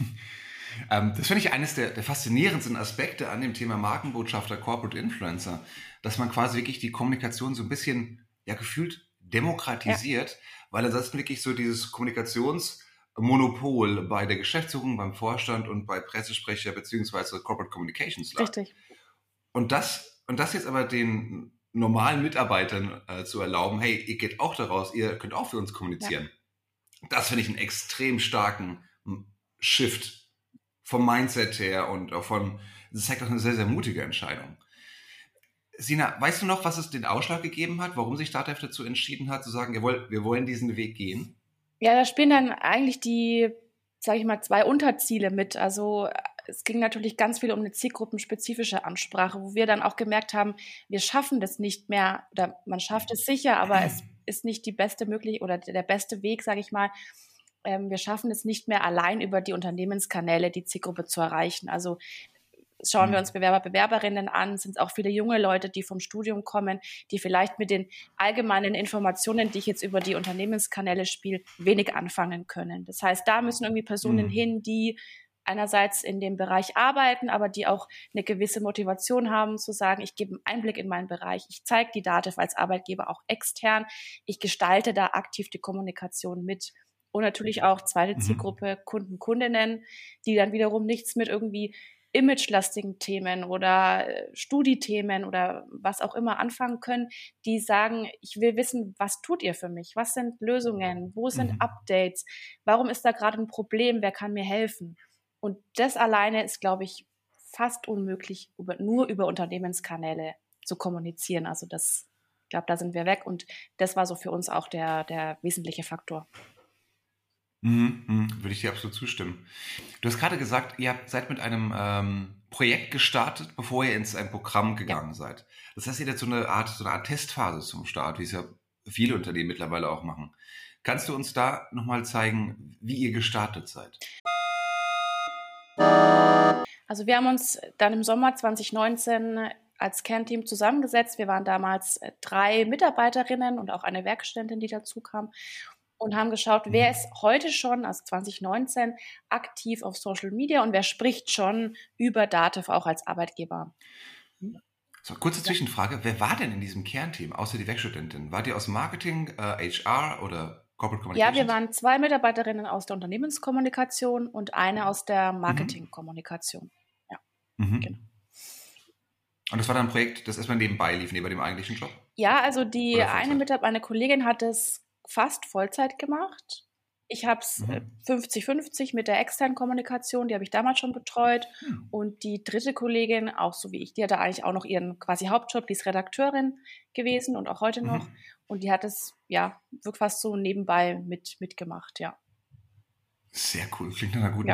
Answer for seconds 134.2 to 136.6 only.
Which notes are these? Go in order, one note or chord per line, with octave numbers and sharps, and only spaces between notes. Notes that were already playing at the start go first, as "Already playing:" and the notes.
F5 D#6
E3 G3 B3 D#4 G#4 D5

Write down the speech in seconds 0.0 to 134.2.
Ähm, das finde ich eines der, der, faszinierendsten Aspekte an dem Thema Markenbotschafter, Corporate Influencer, dass man quasi wirklich die Kommunikation so ein bisschen, ja, gefühlt demokratisiert, ja. weil ansonsten wirklich so dieses Kommunikationsmonopol bei der Geschäftsführung, beim Vorstand und bei Pressesprecher beziehungsweise Corporate Communications lag. Richtig. Und das, und das jetzt aber den normalen Mitarbeitern äh, zu erlauben, hey, ihr geht auch daraus, ihr könnt auch für uns kommunizieren. Ja. Das finde ich einen extrem starken Shift vom Mindset her und auch von, das zeigt auch eine sehr, sehr mutige Entscheidung. Sina, weißt du noch, was es den Ausschlag gegeben hat, warum sich Startup dazu entschieden hat, zu sagen, jawohl, wir wollen diesen Weg gehen? Ja, da spielen dann eigentlich die, sage ich mal, zwei Unterziele mit. Also es ging natürlich ganz viel um eine zielgruppenspezifische Ansprache, wo wir dann auch gemerkt haben, wir schaffen das nicht mehr, oder man schafft es sicher, aber es ist nicht die beste mögliche oder der beste Weg, sage ich mal, ähm, wir schaffen es nicht mehr allein über die Unternehmenskanäle die Zielgruppe zu erreichen. Also schauen wir mhm. uns Bewerber, Bewerberinnen an, sind auch viele junge Leute, die vom Studium kommen, die vielleicht mit den allgemeinen Informationen, die ich jetzt über die Unternehmenskanäle spiele, wenig anfangen können. Das heißt, da müssen irgendwie Personen mhm. hin, die einerseits in dem Bereich arbeiten, aber die auch eine gewisse Motivation haben zu sagen, ich gebe einen Einblick in meinen Bereich, ich zeige die Daten als Arbeitgeber auch extern, ich gestalte da aktiv die Kommunikation mit. Und natürlich auch zweite mhm. Zielgruppe Kunden, Kundinnen, die dann wiederum nichts mit irgendwie imagelastigen Themen oder äh, Studiethemen oder was auch immer anfangen können, die sagen, ich will wissen, was tut ihr für mich? Was sind Lösungen? Wo sind mhm. Updates? Warum ist da gerade ein Problem? Wer kann mir helfen? Und das alleine ist, glaube ich, fast unmöglich, über, nur über Unternehmenskanäle zu kommunizieren. Also das, ich glaube, da sind wir weg. Und das war so für uns auch der, der wesentliche Faktor. Mhm, mh, würde ich dir absolut zustimmen. Du hast gerade gesagt, ihr seid mit einem ähm, Projekt gestartet, bevor ihr ins ein Programm gegangen ja. seid. Das heißt, ihr habt so eine Art, so eine Art Testphase zum Start, wie es ja viele Unternehmen mittlerweile auch machen. Kannst du uns da nochmal zeigen, wie ihr gestartet seid?